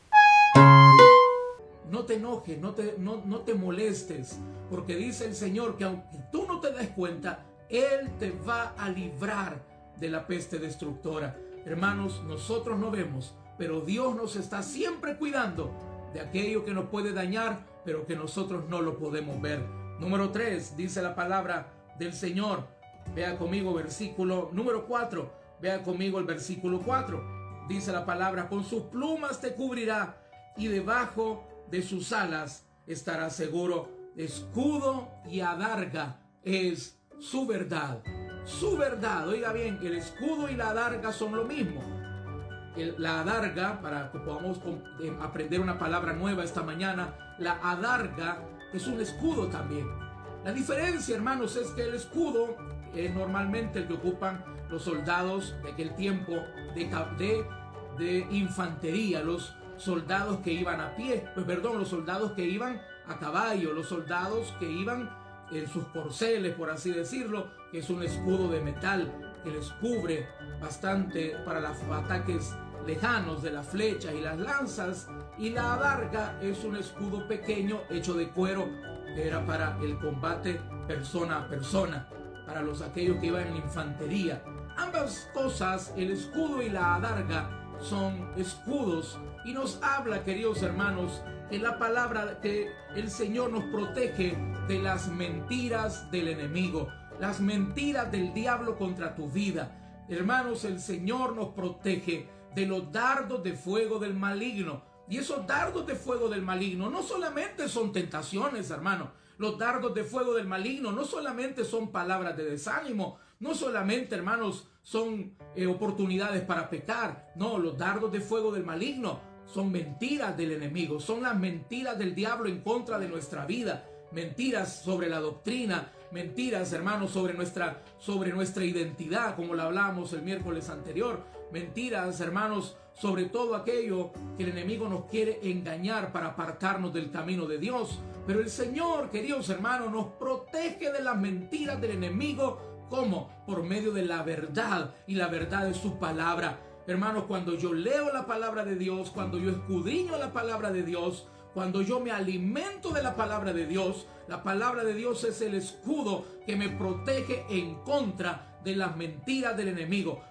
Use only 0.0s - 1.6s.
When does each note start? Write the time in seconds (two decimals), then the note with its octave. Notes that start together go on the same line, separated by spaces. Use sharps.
0.14 G#5
0.55 C#3 C6
0.99 B4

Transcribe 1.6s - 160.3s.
No te enojes, no te, no, no te molestes, porque dice el Señor que aunque tú no te des cuenta, Él te va a librar de la peste destructora. Hermanos, nosotros no vemos, pero Dios nos está siempre cuidando de aquello que nos puede dañar, pero que nosotros no lo podemos ver. Número 3, dice la palabra del Señor. Vea conmigo versículo número 4. Vea conmigo el versículo 4. Dice la palabra, con sus plumas te cubrirá y debajo de sus alas estará seguro. Escudo y adarga es su verdad. Su verdad, oiga bien, el escudo y la adarga son lo mismo. la adarga, para que podamos eh, aprender una palabra nueva esta mañana, la adarga es un escudo también. La diferencia, hermanos, es que el escudo es normalmente el que ocupan los soldados de aquel tiempo de, de, infantería, los soldados que iban a pie, pues perdón, los soldados que iban a caballo, los soldados que iban en sus corceles, por así decirlo, que es un escudo de metal que les cubre bastante para los ataques lejanos de las flechas y las lanzas. Y la adarga es un escudo pequeño hecho de cuero que era para el combate persona a persona, para los aquellos que iban en infantería. Ambas cosas, el escudo y la adarga, son escudos y nos habla, queridos hermanos, en la palabra que el Señor nos protege de las mentiras del enemigo, las mentiras del diablo contra tu vida. Hermanos, el Señor nos protege de los dardos de fuego del maligno. Y esos dardos de fuego del maligno no solamente son tentaciones, hermano. Los dardos de fuego del maligno no solamente son palabras de desánimo, no solamente, hermanos, son eh, oportunidades para pecar. No, los dardos de fuego del maligno son mentiras del enemigo, son las mentiras del diablo en contra de nuestra vida, mentiras sobre la doctrina, mentiras, hermanos, sobre nuestra sobre nuestra identidad, como lo hablamos el miércoles anterior, mentiras, hermanos, sobre todo aquello que el enemigo nos quiere engañar para apartarnos del camino de Dios. Pero el Señor, queridos hermanos, nos protege de las mentiras del enemigo ¿Cómo? Por medio de la verdad y la verdad de su palabra. Hermanos, cuando yo leo la palabra de Dios, cuando yo escudriño la palabra de Dios, cuando yo me alimento de la palabra de Dios, la palabra de Dios es el escudo que me protege en contra de las mentiras del enemigo.